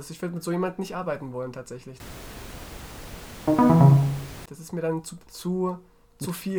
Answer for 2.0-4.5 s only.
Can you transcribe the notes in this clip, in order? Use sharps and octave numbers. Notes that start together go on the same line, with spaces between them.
D#3
B3
E3
C#3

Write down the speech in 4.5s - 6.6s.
Das ist mir dann zu, zu zu viel.